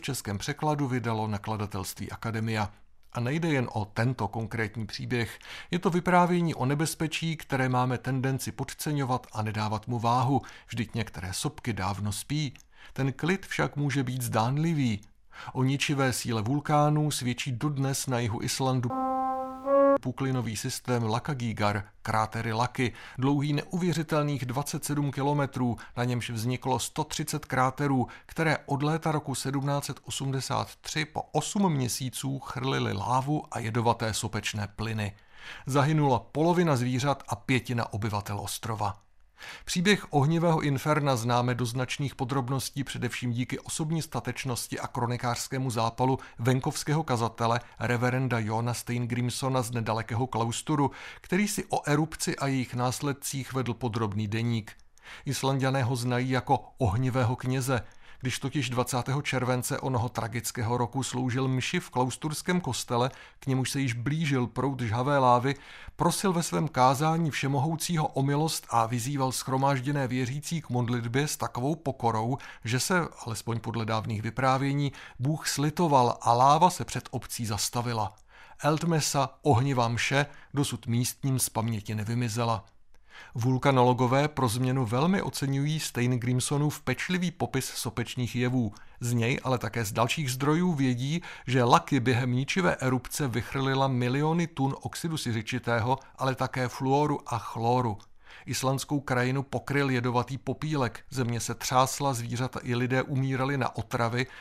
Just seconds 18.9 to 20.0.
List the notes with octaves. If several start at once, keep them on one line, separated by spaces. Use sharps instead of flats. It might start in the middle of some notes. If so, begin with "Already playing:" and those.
Already playing: C4
C#4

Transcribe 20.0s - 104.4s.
puklinový systém Lakagigar, krátery Laky, dlouhý neuvěřitelných 27 kilometrů, na němž vzniklo 130 kráterů, které od léta roku 1783 po 8 měsíců chrlily lávu a jedovaté sopečné plyny. Zahynula polovina zvířat a pětina obyvatel ostrova. Příběh ohnivého inferna známe do značných podrobností především díky osobní statečnosti a kronikářskému zápalu venkovského kazatele reverenda Jona Steingrimsona z nedalekého klausturu, který si o erupci a jejich následcích vedl podrobný deník. Islandiané ho znají jako ohnivého kněze, když totiž 20. července onoho tragického roku sloužil mši v klausturském kostele, k němuž se již blížil proud žhavé lávy, prosil ve svém kázání všemohoucího o milost a vyzýval schromážděné věřící k modlitbě s takovou pokorou, že se, alespoň podle dávných vyprávění, Bůh slitoval a láva se před obcí zastavila. Eltmesa, ohnivá mše, dosud místním z paměti nevymizela. Vulkanologové pro změnu velmi oceňují Steingrimsonův pečlivý popis sopečných jevů. Z něj, ale také z dalších zdrojů vědí, že laky během ničivé erupce vychrlila miliony tun oxidu siřičitého, ale také fluoru a chloru. Islandskou krajinu pokryl jedovatý popílek, země se třásla, zvířata i lidé umírali na otravy,